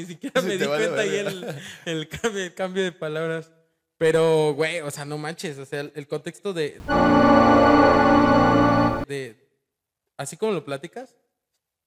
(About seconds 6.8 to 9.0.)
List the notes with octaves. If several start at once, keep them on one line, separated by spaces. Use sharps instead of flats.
F2 A#2 C#4 D4 F#6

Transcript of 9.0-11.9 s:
de, así como lo platicas,